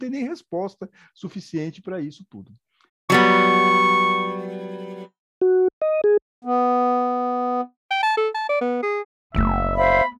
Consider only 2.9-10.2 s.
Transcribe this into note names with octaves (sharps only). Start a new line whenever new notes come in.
F#3 G3 B3 C#6
F#4
D#5
G#4
B3
G5
A5
A4
A5
D5
B3
G#4
F#1 A3 B3 E5
C5 E5 F5 B5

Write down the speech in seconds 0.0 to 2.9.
tem nem resposta suficiente para isso tudo.